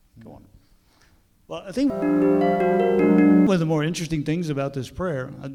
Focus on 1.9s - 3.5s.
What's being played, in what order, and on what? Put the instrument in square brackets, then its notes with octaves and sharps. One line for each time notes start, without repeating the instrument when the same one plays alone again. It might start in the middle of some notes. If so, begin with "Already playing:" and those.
Already playing: [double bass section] F3 G3 [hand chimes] E5
[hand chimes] D4
G4
F5
F#4
A#4
[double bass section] F#3 G#3 [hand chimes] D4
[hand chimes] D4